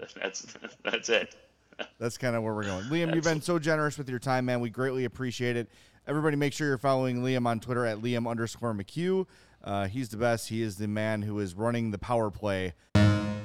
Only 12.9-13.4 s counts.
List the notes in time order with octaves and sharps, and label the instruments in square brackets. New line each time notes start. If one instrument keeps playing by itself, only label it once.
[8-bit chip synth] G#2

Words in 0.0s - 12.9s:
that's that's it. that's kind of where we're going. Liam, you've been so generous with your time, man. We greatly appreciate it. Everybody, make sure you're following Liam on Twitter at Liam underscore McHugh. Uh, he's the best. He is the man who is running the power play